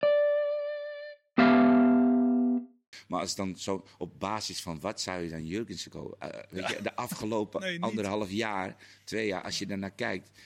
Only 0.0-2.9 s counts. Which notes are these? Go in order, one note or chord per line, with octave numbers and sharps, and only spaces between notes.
D5
B3 G4 E5 F5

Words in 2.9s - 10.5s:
Maar als dan zo op basis van wat zou je dan Jurgensen ko- eh, weet je, de afgelopen Nee, anderhalf jaar, twee jaar, als je daarnaar kijkt,